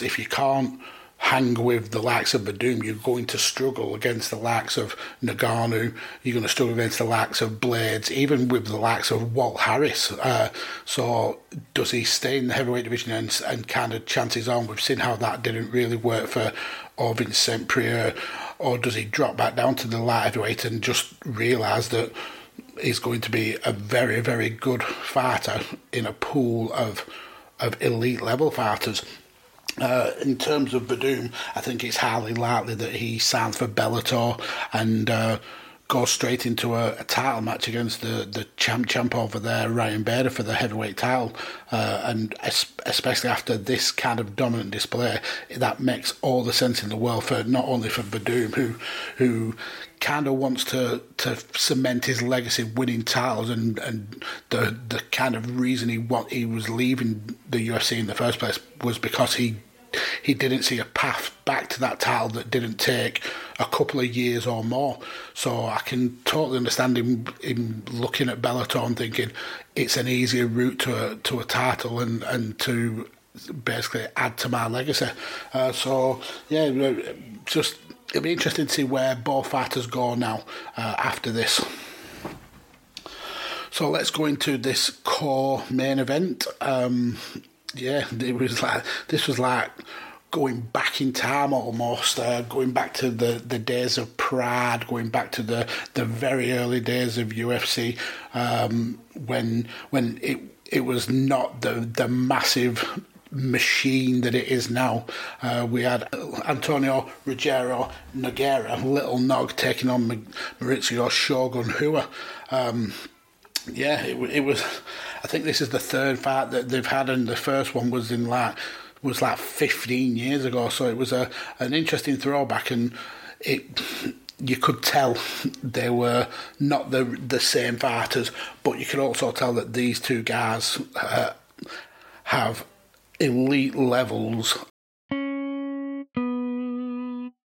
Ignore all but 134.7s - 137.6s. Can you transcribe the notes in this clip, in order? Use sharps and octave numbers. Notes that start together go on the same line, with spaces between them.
C#4
B3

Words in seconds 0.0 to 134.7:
if you can't hang with the likes of Werdum, you're going to struggle against the likes of Ngannou, you're going to struggle against the likes of Blaydes, even with the likes of Walt Harris. Uh, so does he stay in the heavyweight division and, and kind of chances on? We've seen how that didn't really work for Ovince St. Preux, or does he drop back down to the light heavyweight and just realise that he's going to be a very, very good fighter in a pool of of elite level fighters? Uh, in terms of Werdum, I think it's highly likely that he signs for Bellator and uh, goes straight into a, a, title match against the, the champ champ over there, Ryan Bader, for the heavyweight title. Uh, and es- especially after this kind of dominant display, that makes all the sense in the world for not only for Werdum, who who kind of wants to, to cement his legacy winning titles and, and the the kind of reason he want he was leaving the UFC in the first place was because he he didn't see a path back to that title that didn't take a couple of years or more. So I can totally understand him, him looking at Bellator and thinking it's an easier route to a, to a title and, and to basically add to my legacy. Uh, so yeah, just it'll be interesting to see where both fighters go now uh, after this. So let's go into this core main event. Um, yeah, it was like this was like going back in time almost, uh, going back to the, the days of Pride, going back to the, the very early days of UFC um, when when it it was not the the massive machine that it is now. Uh, we had Antonio Rogerio Nogueira, Little Nog, taking on Mauricio Shogun Rua. Um, yeah, it, it, was. I think this is the third fight that they've had, and the first one was in like was like 15 years ago. So it was a an interesting throwback, and it you could tell they were not the the same fighters, but you could also tell that these two guys uh, have elite levels